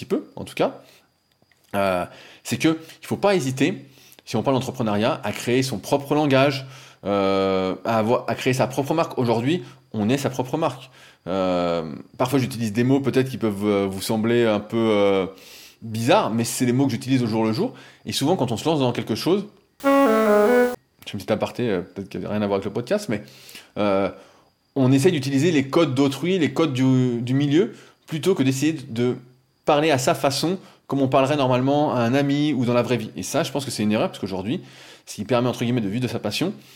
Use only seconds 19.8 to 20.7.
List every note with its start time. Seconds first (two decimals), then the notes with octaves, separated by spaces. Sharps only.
19.85 C#4
20.06 A3
20.27 G#3
20.47 B3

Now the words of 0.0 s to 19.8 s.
peu, en tout cas. Euh, c'est que il faut pas hésiter, si on parle d'entrepreneuriat, à créer son propre langage, euh, à, créer sa propre marque. Aujourd'hui, on est sa propre marque. Euh, parfois, j'utilise des mots peut-être qui peuvent euh, vous sembler un peu bizarres, mais c'est les mots que j'utilise au jour le jour. Et souvent, quand on se lance dans quelque chose,